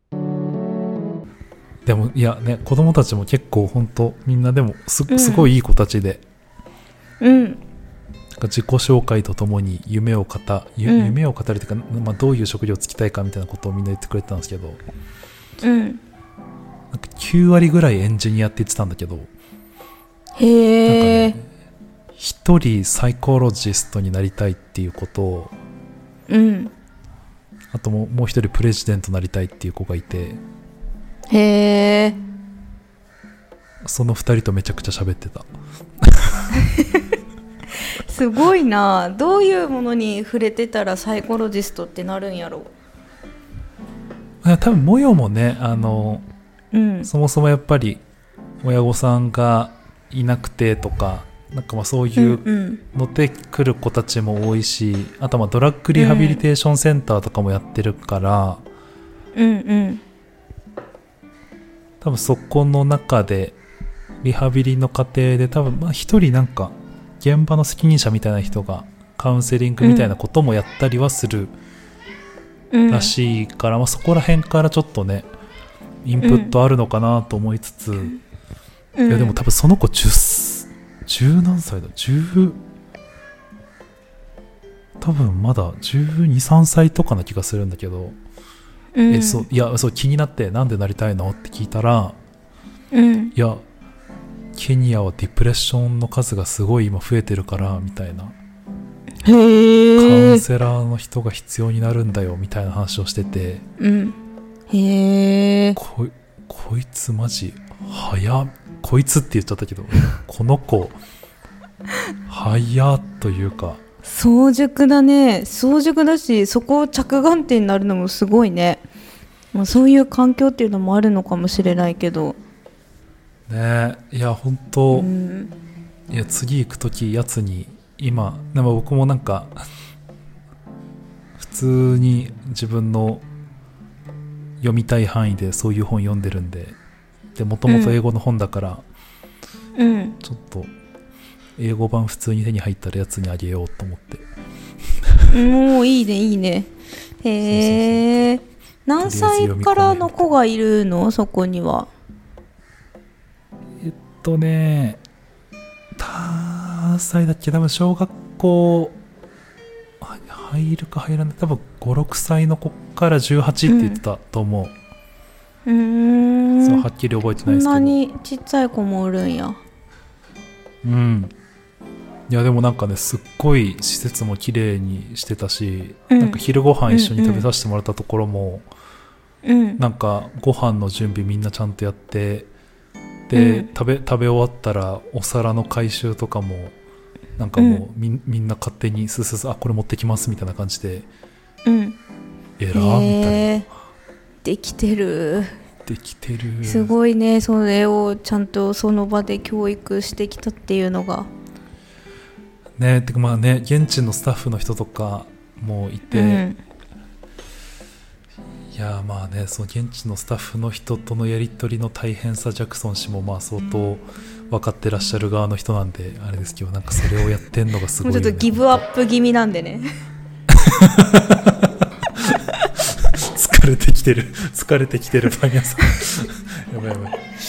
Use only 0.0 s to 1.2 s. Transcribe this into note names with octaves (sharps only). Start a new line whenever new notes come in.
D3 F#3
F#3 A3
E3 G#3